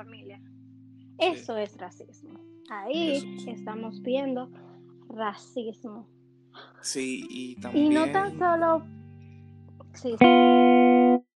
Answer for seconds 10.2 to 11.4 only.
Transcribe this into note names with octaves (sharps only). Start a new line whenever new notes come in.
B3 F4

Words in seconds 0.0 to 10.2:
familia. Eso es racismo. Ahí estamos viendo racismo. Sí, y también. Y no tan solo. Sí,